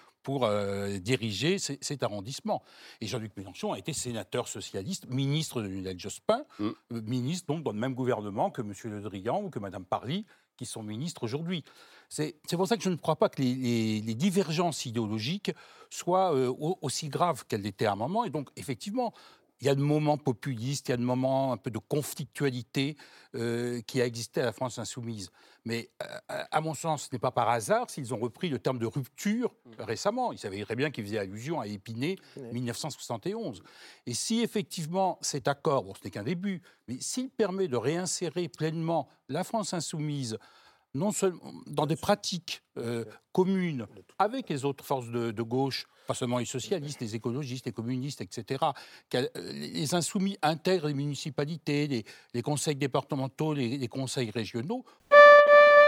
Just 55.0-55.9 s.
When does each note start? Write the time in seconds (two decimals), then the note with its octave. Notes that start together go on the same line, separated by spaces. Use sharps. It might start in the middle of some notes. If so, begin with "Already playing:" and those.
55.13 D5
55.49 D5